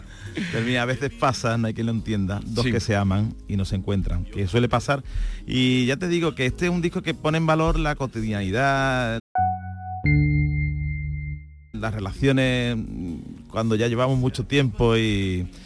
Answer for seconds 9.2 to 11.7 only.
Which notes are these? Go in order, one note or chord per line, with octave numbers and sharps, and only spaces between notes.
F#2 F#5
G#1 D2 D3 C7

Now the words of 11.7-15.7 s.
las relaciones mm, cuando ya llevamos mucho tiempo y,